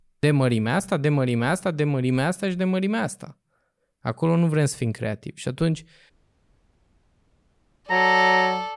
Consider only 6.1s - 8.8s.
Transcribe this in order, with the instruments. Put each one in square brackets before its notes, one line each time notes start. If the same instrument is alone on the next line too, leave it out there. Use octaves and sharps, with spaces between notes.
[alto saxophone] F#3 [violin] A4 D5 [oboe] A#5